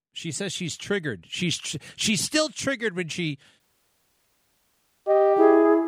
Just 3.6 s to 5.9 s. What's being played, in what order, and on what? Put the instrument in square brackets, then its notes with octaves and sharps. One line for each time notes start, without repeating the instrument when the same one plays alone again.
[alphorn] G4 [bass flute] D#5
[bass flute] E4 [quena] G#4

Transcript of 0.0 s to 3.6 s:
She says she's triggered. She's tr- she's still triggered when she